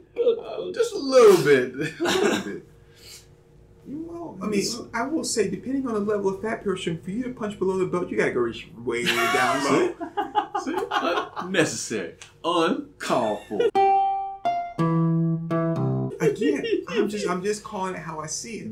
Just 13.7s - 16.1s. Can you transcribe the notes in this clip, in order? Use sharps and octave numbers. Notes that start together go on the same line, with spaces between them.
G4
F5
E3
E3
C2